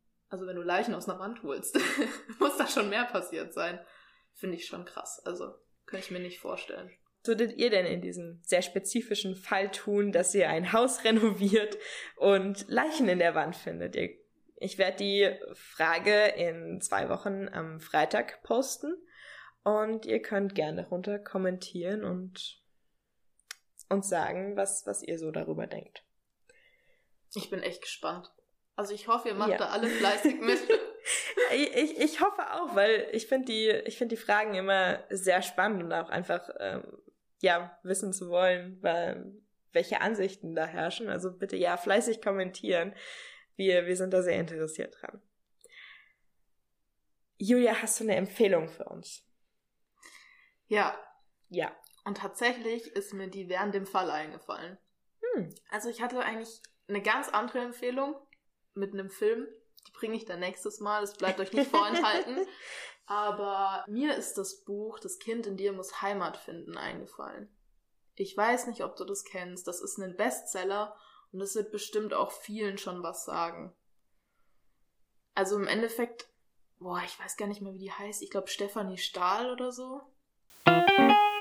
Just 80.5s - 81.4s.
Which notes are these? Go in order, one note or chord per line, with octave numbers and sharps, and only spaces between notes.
E3 F4 F5
G4 G5
A#3 C#4
G#4 G#5